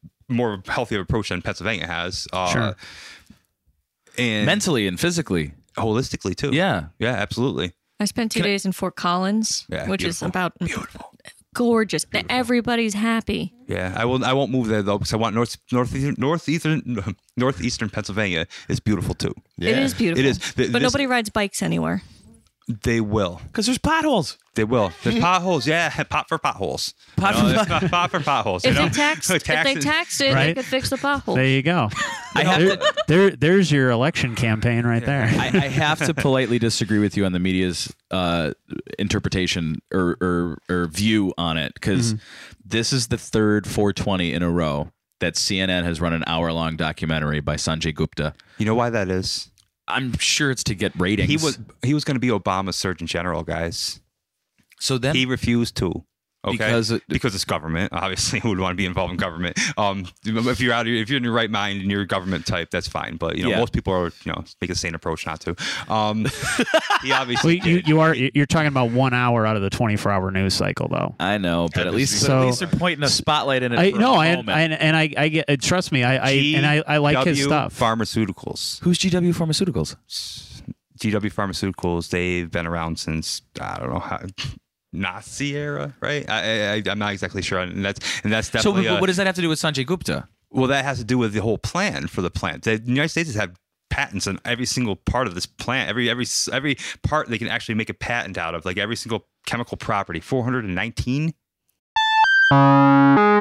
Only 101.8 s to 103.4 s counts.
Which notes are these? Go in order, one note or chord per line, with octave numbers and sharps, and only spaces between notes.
A5
G6
C#3
G#3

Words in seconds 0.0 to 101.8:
more healthy approach than pennsylvania has uh, Sure. and mentally and physically. holistically too Yeah. yeah absolutely I spent two Can I- days in Fort Collins, Yeah, which is about beautiful gorgeous. Everybody's happy. yeah i will i won't move there though because i want north northeastern northeastern northeastern pennsylvania is beautiful too It is beautiful. It is. Th- but this- nobody rides bikes anywhere. They will Because there's potholes. they will there's potholes yeah pot for potholes Pot You know, for there's pot for potholes you If know? they taxed, if they Taxes- taxed it, Right. they could fix the pothole. there you go. I have there, to. there, there's your election campaign right there. I, I have to politely disagree with you on the media's uh, interpretation or, or, or view on it because this is the third 420 in a row that CNN has run an hour long documentary by Sanjay Gupta. you know why that is I'm sure it's to get ratings. He was he was going to be Obama's Surgeon General, guys. So then He refused to. Okay, Because it- because it's government. Obviously, who would want to be involved in government? Um, if you're out, of, if you're in your right mind and you're a government type, that's fine. But you know, Yeah. most people are, you know, make a sane approach not to. Um, he Well, obviously you, you are you're talking about one hour out of the 24 hour news cycle, though. I know, but at least So- at least they're pointing a spotlight in it. I for no, a I moment. and, and I I get uh, trust me, I, I and I, I like his stuff. Pharmaceuticals. Who's GW Pharmaceuticals? GW Pharmaceuticals. They've been around since I don't know how. Nazi era, right? I, I, I'm not exactly sure, and that's and that's definitely. what uh, what does that have to do with Sanjay Gupta? Well, that has to do with the whole plan for the plant. The United States has had patents on every single part of this plant. Every every every part they can actually make a patent out of, like every single chemical property. Four hundred and nineteen.